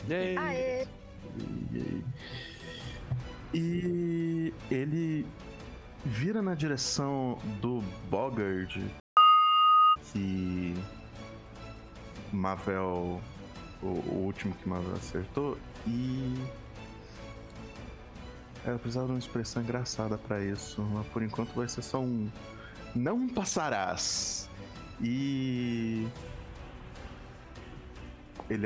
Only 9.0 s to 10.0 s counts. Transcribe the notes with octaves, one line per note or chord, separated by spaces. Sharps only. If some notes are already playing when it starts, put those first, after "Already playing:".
D#6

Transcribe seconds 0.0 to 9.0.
Aê, E, e ele vira na direção do Bogard